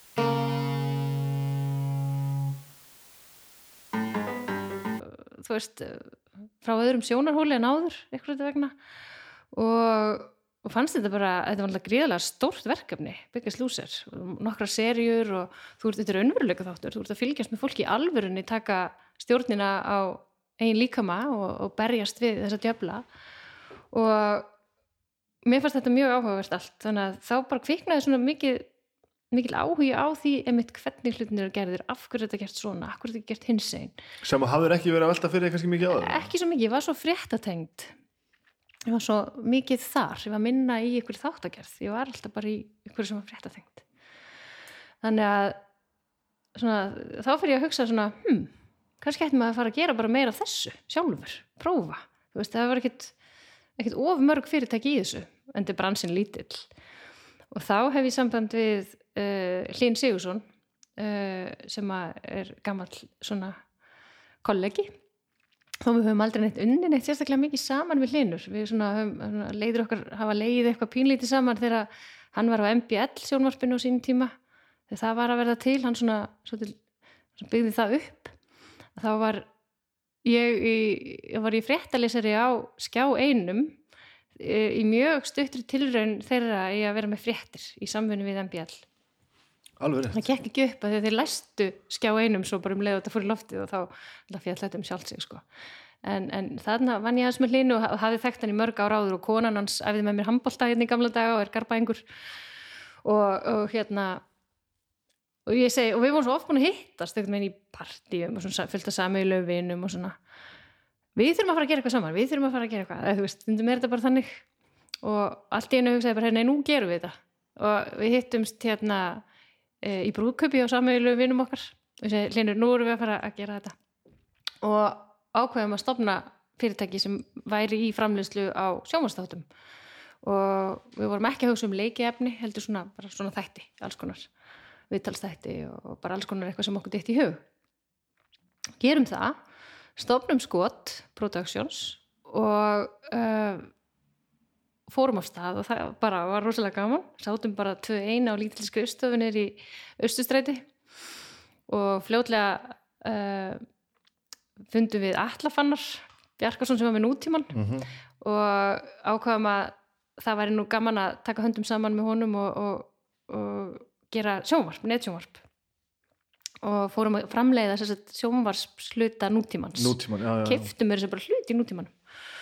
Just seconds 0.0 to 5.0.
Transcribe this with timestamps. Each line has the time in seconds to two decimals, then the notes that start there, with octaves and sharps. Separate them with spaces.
0.18 C#3 A#3
3.93 A2
4.14 G#2
4.27 B3
4.48 G2
4.70 G3
4.85 A2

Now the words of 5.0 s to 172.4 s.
þú veist frá öðrum sjónarhóli en áður eitthvað þetta vegna. Og, og fannst þetta bara, þetta var alltaf gríðalega stórt verkefni, Biggest Loser. Nokkra serjur og þú ert þetta er önveruleika þáttur, þú ert að fylgjast með fólki í alvörunni taka stjórnina á eigin líkama og, og berjast við þessa djöfla. Og mér fannst þetta mjög áhugavert allt. Þannig að þá bara kviknaði svona mikið mikil áhugi á því einmitt hvernig hlutinir eru gerðir, af hverju er þetta gert svona? Af hverju er þetta gert hins einn sem að hafður ekki verið að velta fyrir kannski mikið á það ekki svo mikið, ég var svo fréttatengt ég var svo mikið þar. Ég var minna í ykkur þáttagerð. Ég var alltaf bara í ykkur sem var fréttatengt. Þannig að svona, þá fyrir ég að hugsa svona hm, kannski ættum að fara að gera bara meira þessu sjálfur, prófa. Veist, það var ekkit, ekkit of mörg fyrirtæki í þessu, en þetta er bransin lítill. Og þá hef ég samband við uh, Hlín Sigursson uh, sem að er gammal svona kollegi þó við höfum aldrei neitt unni neitt sérstaklega mikið saman við Hlínur við svona, höfum, leiður okkar hafa leið eitthvað pínlítið saman þegar hann var á MBL sjónvarpinu á sínum tíma. Þegar það var að verða til hann svona, svona, svona byggði það upp. Þá var ég, í, ég var í fréttalesari á skjá einum í mjög stuttri tilraun þeirra í að vera með fréttir í samfunni við MBL Alveg það gekk ekki upp að þeir læstu skjá einum svo bara um leið og þetta fór í loftið og þá það fjall þetta um sjálfsig sko. en, en þarna vann ég aðeins með hlinu og ha- hafði þekkt hann í mörg ára áður og konan hans æfði með mér handbolta hérna í gamla daga og er garbaengur og, og hérna og ég segi, og við vorum svo oft búin að hittast einhvern veginn í partíum og svona fylgta sami í löfinum og svona. Við þurfum að fara að gera eitthvað saman, við þurfum að fara að gera eitthvað. Þú veist, stundum er þetta bara þannig. Og allt í einu hugsaði bara, nei, nú gerum við þetta. Og við hittumst hérna í brúðköpi á samveilu vinum okkar. Og ég segi, Linur, nú erum við að fara að gera þetta. Og ákveðum að stopna fyrirtæki sem væri í framleiðslu á sjómanstáttum og við vorum ekki að hugsa um leikiefni heldur svona, svona þætti, alls konar. Viðtalsþætti og bara alls konar eitthvað sem okkur ditt í hug. Gerum það stopnum skot Productions og uh, fórum á stað og það bara var rosalega gaman. Sátum bara tvö eina á lítil skrifstofunir í Östustræti og fljótlega uh, fundum við Allafannar Bjarkarsson sem var með nútíman -hmm. og ákvaðum að það væri nú gaman að taka höndum saman með honum og, og, og gera sjónvarp, netsjónvarp. Og fórum að framleiða þess að sjónvarpsluta nútímans. Nútíman, keftum mér þessi bara hlut í nútímanum.